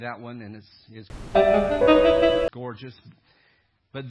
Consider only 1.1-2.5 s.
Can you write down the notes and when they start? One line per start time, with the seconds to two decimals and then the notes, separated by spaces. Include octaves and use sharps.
1.34 G3 D5 E5
1.53 G#3
1.70 D4
1.81 B4 C#5
1.87 D#4
2.04 E4
2.22 E4